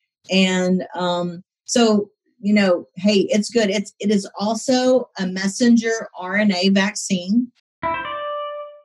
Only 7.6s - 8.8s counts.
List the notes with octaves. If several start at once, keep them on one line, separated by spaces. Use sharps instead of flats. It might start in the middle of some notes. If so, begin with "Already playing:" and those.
E4
C5
D5